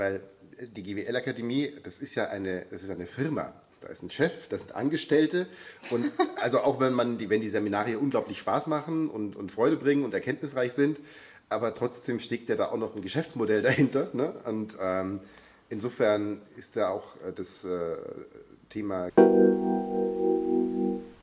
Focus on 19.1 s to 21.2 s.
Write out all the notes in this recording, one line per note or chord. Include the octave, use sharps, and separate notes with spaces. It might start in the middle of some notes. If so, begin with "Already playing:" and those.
G3 B3 E4 F#4 A#4 G5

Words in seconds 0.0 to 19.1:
weil die GWL-Akademie, das ist ja eine, das ist eine Firma. Da ist ein Chef, das sind Angestellte. Und also auch wenn man die, wenn die Seminare unglaublich Spaß machen und, und Freude bringen und erkenntnisreich sind, aber trotzdem steckt ja da auch noch ein Geschäftsmodell dahinter. Ne? Und ähm, insofern ist da auch äh, das äh, Thema